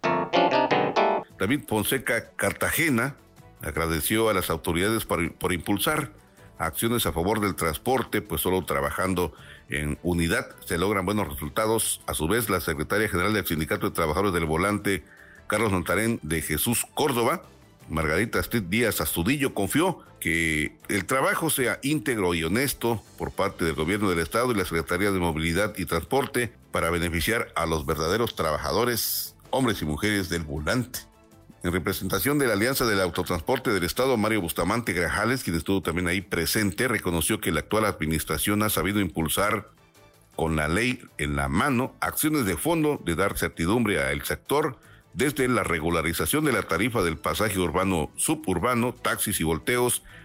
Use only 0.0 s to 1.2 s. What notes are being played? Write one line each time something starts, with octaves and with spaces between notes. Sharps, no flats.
G1 F2 A3 A4 A#4
E3 F3 G3 C#4 D4
C3 D4 D#4
F#2 B2 D3 D#3 G#3 B3
G3 G#3 A#3 E4 F#4 A4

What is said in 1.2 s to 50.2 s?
David Fonseca Cartagena, agradeció a las autoridades por, por impulsar acciones a favor del transporte, pues solo trabajando en unidad se logran buenos resultados. A su vez, la secretaria general del Sindicato de Trabajadores del Volante, Carlos Montarén de Jesús Córdoba, Margarita Street Díaz Astudillo confió que el trabajo sea íntegro y honesto por parte del gobierno del estado y la Secretaría de Movilidad y Transporte para beneficiar a los verdaderos trabajadores, hombres y mujeres del volante. En representación de la Alianza del Autotransporte del Estado, Mario Bustamante Grajales, quien estuvo también ahí presente, reconoció que la actual administración ha sabido impulsar con la ley en la mano acciones de fondo de dar certidumbre al sector desde la regularización de la tarifa del pasaje urbano suburbano, taxis y volteos,